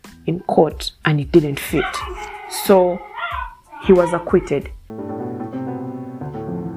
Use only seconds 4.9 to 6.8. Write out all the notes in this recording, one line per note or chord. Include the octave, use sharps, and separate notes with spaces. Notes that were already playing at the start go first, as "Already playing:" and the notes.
Already playing: A2 A3
G2 G3
A2 A3
B2 B3
A2 A3
C3 C4
B2 B3
D2 D3
A2 A3
F2 F3
E3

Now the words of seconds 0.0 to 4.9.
in court and it didn't fit. So he was acquitted.